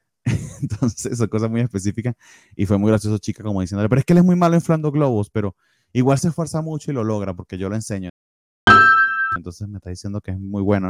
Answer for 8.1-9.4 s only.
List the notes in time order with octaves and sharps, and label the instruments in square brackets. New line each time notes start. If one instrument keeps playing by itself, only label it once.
[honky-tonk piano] E6 G6